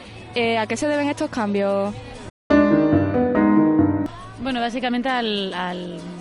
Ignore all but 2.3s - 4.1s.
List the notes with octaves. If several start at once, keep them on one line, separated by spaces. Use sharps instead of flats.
G#3 D4
D#3
G2
B3
G#3 D#4
D#3
G2